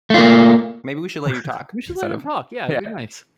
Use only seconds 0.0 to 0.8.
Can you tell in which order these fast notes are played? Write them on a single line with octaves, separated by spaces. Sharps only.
A3 F4 A#3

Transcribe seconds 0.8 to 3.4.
Maybe we should let you talk. We should let him of- talk. Yeah, it'd be Yeah. nice.